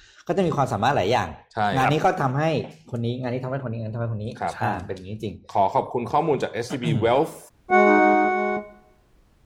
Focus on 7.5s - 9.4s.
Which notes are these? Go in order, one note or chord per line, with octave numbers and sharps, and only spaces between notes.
G#3 F#4 F#5
D#4
G#3
G#3
G#3